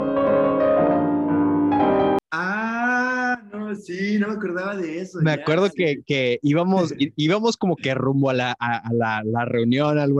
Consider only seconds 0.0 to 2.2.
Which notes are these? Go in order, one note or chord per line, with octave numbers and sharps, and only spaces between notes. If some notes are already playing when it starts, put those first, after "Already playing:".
Already playing: D#3 G#3 C#4 C5
C#5
D#3 G#3 C#4 C5
C#5
D#5
G2 F3 A#3 F5
G2 F3 A#3
G#5
D#3 G3 C4 D#4 G5
G5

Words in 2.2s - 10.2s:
Ah, no, sí, no me acordaba de eso. Me ya, acuerdo sí. que, que íbamos, íbamos como que rumbo a la, a, a la, la reunión, algo